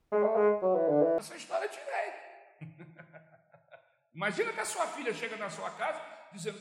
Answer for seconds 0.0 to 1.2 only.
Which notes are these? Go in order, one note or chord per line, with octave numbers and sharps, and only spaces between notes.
G#3
A3
G#3
F#3
E3
D3
E3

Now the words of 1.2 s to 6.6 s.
essa história direito. Imagina que a sua filha chega na sua casa dizendo